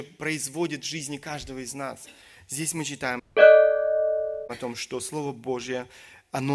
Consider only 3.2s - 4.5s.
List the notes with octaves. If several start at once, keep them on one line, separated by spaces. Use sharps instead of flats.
A4 D5 D#5 D6 F#6